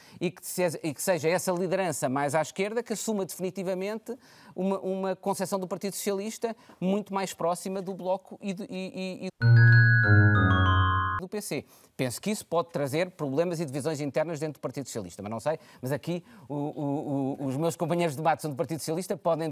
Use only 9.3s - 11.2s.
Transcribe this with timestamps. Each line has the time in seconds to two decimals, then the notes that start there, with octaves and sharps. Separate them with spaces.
9.41 A#2 F#6
9.57 G#6
9.67 G#6
9.72 F#6
10.03 G#2 F6
10.35 F#2 D#6
10.51 C#6
10.66 C6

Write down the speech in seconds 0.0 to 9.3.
e que, e que, seja essa liderança mais à esquerda que assuma definitivamente uma, uma concepção do Partido Socialista muito mais próxima do Bloco e do, e, e